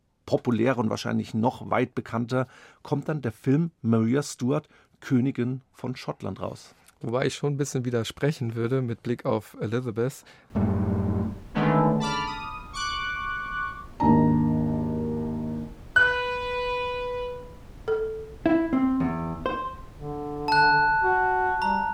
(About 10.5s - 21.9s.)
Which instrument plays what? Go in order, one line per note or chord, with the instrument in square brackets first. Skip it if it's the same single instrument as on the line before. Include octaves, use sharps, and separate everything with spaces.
[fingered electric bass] F#2 A2 G3
[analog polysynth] D3 D#3 G#3 A3 B3 C#4
A5 B5 D6 F6
D#6
C#6 D6 F#6
[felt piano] G#1 D#2 D4 A5 A#5
[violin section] B4 [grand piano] F#6
[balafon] A4
[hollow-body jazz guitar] E4
C4
E2
C5
[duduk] D3
[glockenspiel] A5 F#6
[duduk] F#4
[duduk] G3 [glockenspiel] A#5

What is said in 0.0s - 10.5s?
populärer und wahrscheinlich noch weit bekannter, kommt dann der Film Maria Stuart, Königin von Schottland raus. Wobei ich schon ein bisschen widersprechen würde mit Blick auf Elizabeth.